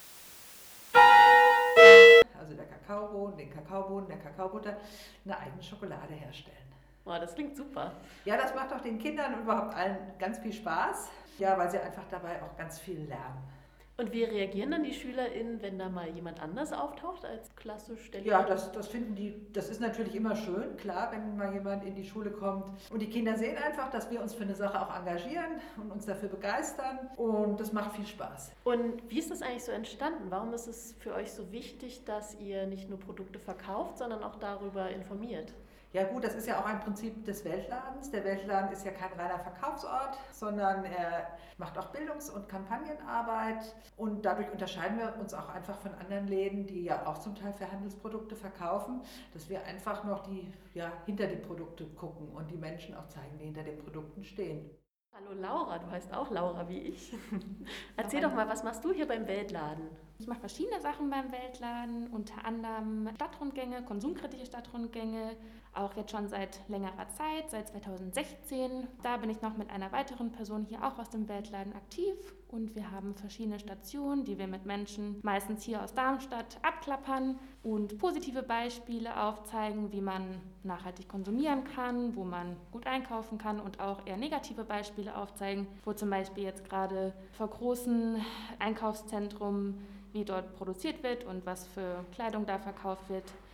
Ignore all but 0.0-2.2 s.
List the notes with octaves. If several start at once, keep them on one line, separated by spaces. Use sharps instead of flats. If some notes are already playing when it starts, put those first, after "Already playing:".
B4 G#5 A#5 F6
A#4 E5